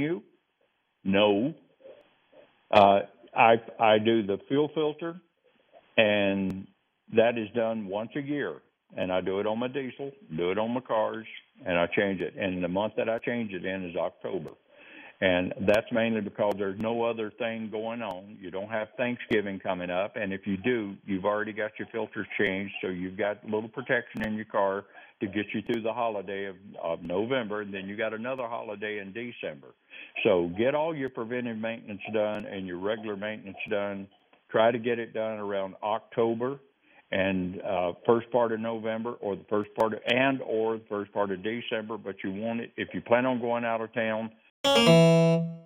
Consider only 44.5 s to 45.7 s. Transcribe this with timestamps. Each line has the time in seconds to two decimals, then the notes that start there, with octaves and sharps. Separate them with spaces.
44.65 C#4
44.76 A#3
44.87 E3